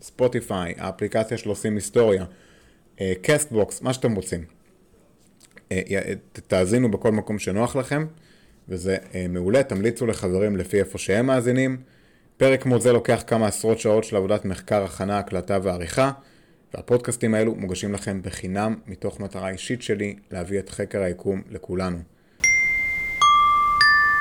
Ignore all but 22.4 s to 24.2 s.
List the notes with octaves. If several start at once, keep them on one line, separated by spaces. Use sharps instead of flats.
C7
D6
A6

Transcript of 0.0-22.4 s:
ספוטיפיי, האפליקציה של עושים היסטוריה, Castbox, מה שאתם רוצים. אה, תאזינו בכל מקום שנוח לכם, וזה אה, מעולה, תמליצו לחברים לפי איפה שהם מאזינים. פרק כמו זה לוקח כמה עשרות שעות של עבודת מחקר, הכנה, הקלטה ועריכה, והפודקאסטים האלו מוגשים לכם בחינם מתוך מטרה אישית שלי להביא את חקר היקום לכולנו.